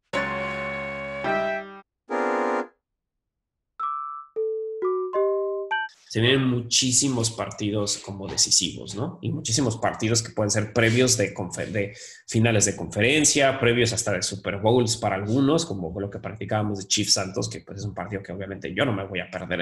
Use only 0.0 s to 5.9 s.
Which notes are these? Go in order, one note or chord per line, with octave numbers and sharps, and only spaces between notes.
C#2 F#3 C#4 F#4 C#5 C6 A6
G3 D#4 E5 G5
B3 C4 D4 F4 G#4 A#4
D6 E6
A4
F#4 D6
G4 D#5 C6
A5 G6 F#7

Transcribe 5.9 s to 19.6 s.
se vienen muchísimos partidos como decisivos, ¿no? Y muchísimos partidos que pueden ser previos de, de finales de conferencia, previos hasta de Super Bowls para algunos, como lo que practicábamos de Chiefs Santos, que pues es un partido que obviamente yo no me voy a perder